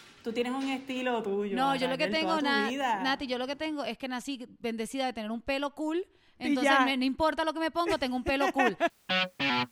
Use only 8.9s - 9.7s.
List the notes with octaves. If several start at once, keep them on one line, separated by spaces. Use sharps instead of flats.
F#3
C#3
B2